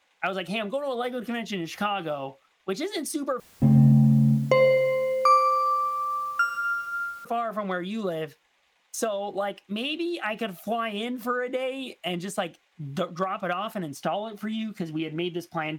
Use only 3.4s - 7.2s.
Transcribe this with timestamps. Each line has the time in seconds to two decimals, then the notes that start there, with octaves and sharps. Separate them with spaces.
3.62 C#3 A3 C4
4.51 C5
5.25 D6
6.39 F6